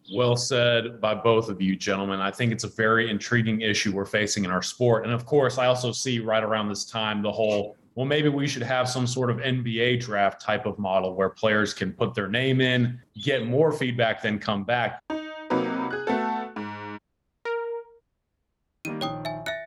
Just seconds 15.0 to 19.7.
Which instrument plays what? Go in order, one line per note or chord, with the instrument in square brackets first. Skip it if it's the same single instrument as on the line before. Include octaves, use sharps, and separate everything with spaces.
[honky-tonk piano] D#4
C3 F#3 A#3 D#4 B4
G#4 F#6
A3 B3 F#4 A4
G#2
[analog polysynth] A#4
[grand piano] D#3 G3 A#3 [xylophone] D#7
[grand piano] A#1 D#3 [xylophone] C#5 G5 D#6
[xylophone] E5 G#5
[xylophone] E5 F#6 [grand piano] A6 A#6 C#7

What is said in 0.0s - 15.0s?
Well said by both of you, gentlemen. I think it's a very intriguing issue we're facing in our sport. And of course, I also see right around this time the whole well, maybe we should have some sort of NBA draft type of model where players can put their name in, get more feedback, then come back.